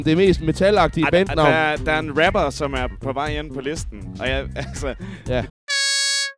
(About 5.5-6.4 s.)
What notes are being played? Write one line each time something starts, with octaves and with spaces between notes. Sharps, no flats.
C#5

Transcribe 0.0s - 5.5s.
det mest metalagtige Ej, der, der, bandnavn. er, en rapper, som er på vej ind på listen. Og jeg, altså, Ja.